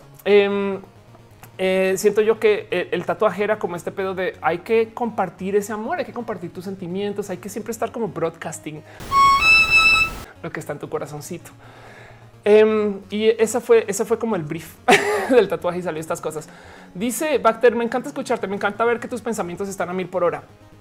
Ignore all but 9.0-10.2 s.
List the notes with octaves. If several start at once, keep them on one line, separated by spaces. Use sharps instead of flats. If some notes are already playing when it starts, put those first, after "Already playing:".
C#6
E6
E6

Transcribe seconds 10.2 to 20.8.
lo que está en tu corazoncito. Em, y esa fue, fue como el brief del tatuaje y salió estas cosas. Dice Bacter, me encanta escucharte, me encanta ver que tus pensamientos están a mil por hora